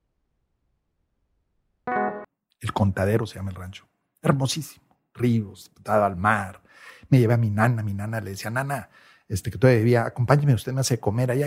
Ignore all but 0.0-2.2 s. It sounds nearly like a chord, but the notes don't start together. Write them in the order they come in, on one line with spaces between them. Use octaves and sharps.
B3 F#4 G#3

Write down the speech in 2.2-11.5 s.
El Contadero se llama el rancho. Hermosísimo. Ríos, dado al mar. Me llevé a mi nana. Mi nana le decía, nana, este, que todavía vivía, acompáñeme, usted me hace comer allá.